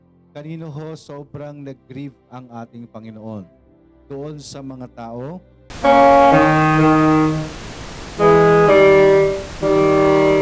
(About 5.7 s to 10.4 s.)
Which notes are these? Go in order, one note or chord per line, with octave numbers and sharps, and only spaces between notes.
A#3 C#4
D#3
D#3
E3 G#3
D#3 G3
D#3 G3